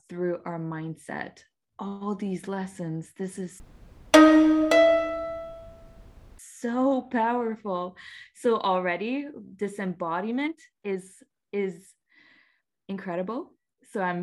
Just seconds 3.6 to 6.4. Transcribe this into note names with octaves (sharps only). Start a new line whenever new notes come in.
D#4
E5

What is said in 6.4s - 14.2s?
so powerful. So already disembodiment is is incredible. So i'm